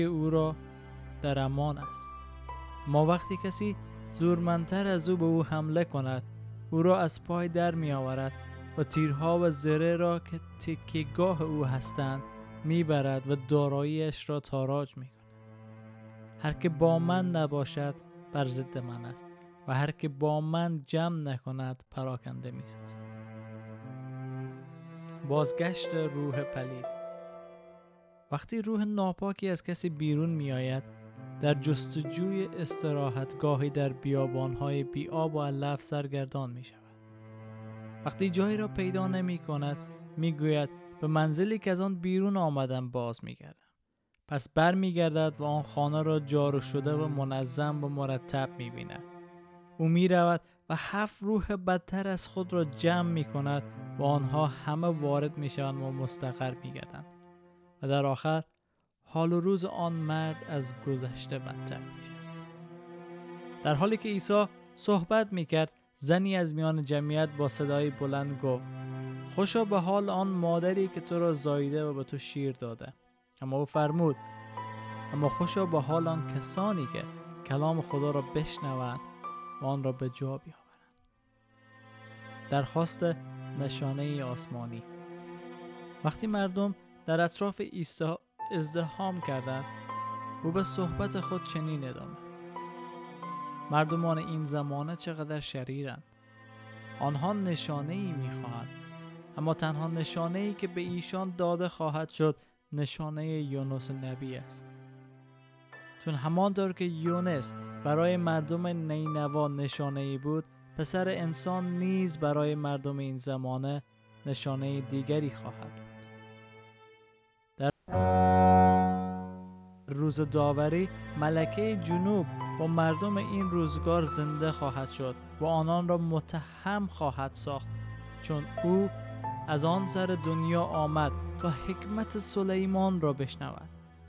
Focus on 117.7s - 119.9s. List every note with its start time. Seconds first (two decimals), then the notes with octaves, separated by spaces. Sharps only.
117.89 F#2 F#3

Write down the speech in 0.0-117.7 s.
او را در امان است. ما وقتی کسی زورمندتر از او به او حمله کند او را از پای در می آورد و تیرها و زره را که تکیگاه او هستند می‌برد و داراییش را تاراج می کند هر که با من نباشد بر ضد من است و هر که با من جمع نکند پراکنده می سازد. بازگشت روح پلید وقتی روح ناپاکی از کسی بیرون می آید در جستجوی استراحتگاهی در بیابانهای بی آب و علف سرگردان می شود. وقتی جایی را پیدا نمی کند می گوید به منزلی که از آن بیرون آمدم باز می گردم. پس بر می گردد و آن خانه را جارو شده و منظم و مرتب می بیند. او می رود و هفت روح بدتر از خود را جمع می کند و آنها همه وارد می شوند و مستقر می گردند. و در آخر حال و روز آن مرد از گذشته بدتر می شود. در حالی که عیسی صحبت می‌کرد زنی از میان جمعیت با صدای بلند گفت خوشا به حال آن مادری که تو را زاییده و به تو شیر داده اما او فرمود اما خوشا به حال آن کسانی که کلام خدا را بشنوند و آن را به جا بیاورند. درخواست نشانه آسمانی. وقتی مردم در اطراف عیسی ازدهام کردند او به صحبت خود چنین ادامه مردمان این زمانه چقدر شریرند. آنها نشانه ای می‌خواهند اما تنها نشانه ای که به ایشان داده خواهد شد نشانه یونس نبی است. چون همانطور که یونس برای مردم نینوا نشانه ای بود پسر انسان نیز برای مردم این زمانه نشانه دیگری خواهد بود. در